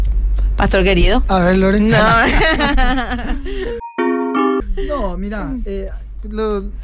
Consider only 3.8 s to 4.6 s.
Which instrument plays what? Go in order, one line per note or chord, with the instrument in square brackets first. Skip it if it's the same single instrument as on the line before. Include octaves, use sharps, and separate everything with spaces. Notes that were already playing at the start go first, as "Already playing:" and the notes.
Already playing: [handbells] A#5
C4 F4 G#4
C4 D#4 G4 D6